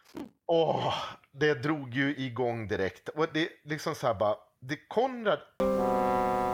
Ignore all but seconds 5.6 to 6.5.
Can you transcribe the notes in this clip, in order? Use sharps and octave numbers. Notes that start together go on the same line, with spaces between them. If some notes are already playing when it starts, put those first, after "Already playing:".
Already playing: G3 C4 G4 C5
B2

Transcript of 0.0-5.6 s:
Åh, det drog ju igång direkt. Och det liksom så här bara, det Konrad,